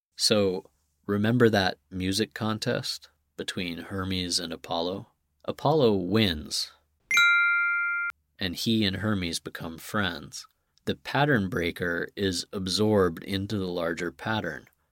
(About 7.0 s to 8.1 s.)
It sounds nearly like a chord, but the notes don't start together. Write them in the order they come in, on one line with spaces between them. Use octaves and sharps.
C7 D7 F6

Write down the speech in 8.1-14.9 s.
and he and Hermes become friends. The pattern breaker is absorbed into the larger pattern,